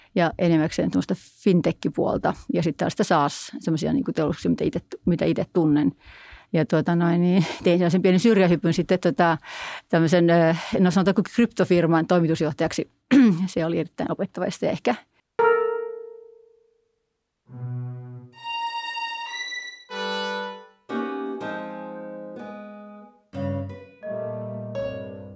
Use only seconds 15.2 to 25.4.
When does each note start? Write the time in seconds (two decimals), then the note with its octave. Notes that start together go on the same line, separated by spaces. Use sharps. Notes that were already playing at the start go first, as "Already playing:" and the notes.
15.39 A4 A#4
17.50 B2
18.40 A#5
19.30 B6
19.90 G3 A4 B4
20.89 A#3 B3 C#4 D#4 F#4 G4
21.40 F3 G#3 C4 D#4 F4
22.36 G#3 B3
23.33 G2 C#3 F5
23.69 B4
24.03 A#2 G3 A3 D#5
24.75 C2 G2 C#5